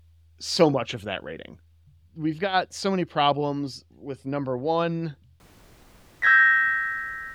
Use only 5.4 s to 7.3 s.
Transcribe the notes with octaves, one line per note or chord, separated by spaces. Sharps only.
E6 G6 G#6 A#6 B6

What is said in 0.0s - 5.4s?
so much of that rating. We've got so many problems with number one,